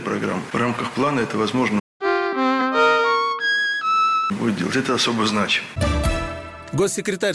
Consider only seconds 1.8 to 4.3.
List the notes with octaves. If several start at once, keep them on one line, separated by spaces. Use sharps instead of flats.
F4 G4
C4
A#4 D#5
C#6
G#6
E6